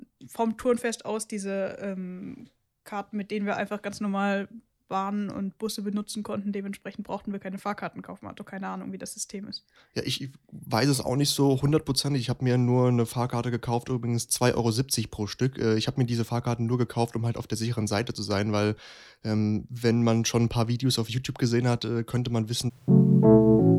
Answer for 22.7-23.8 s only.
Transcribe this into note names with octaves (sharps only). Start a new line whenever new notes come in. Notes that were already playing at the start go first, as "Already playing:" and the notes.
C#3 F#3 A3
C#2 B2 A3 E4 A4
A2 E3 C#4 F#4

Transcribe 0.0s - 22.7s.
vom Turnfest aus diese ähm, Karten, mit denen wir einfach ganz normal Bahnen und Busse benutzen konnten. Dementsprechend brauchten wir keine Fahrkarten kaufen. Hat doch keine Ahnung, wie das System ist. Ja, ich weiß es auch nicht so hundertprozentig. Ich habe mir nur eine Fahrkarte gekauft, übrigens 2,70 Euro pro Stück. Äh, ich habe mir diese Fahrkarten nur gekauft, um halt auf der sicheren Seite zu sein, weil ähm, wenn man schon ein paar Videos auf YouTube gesehen hat, äh, könnte man wissen,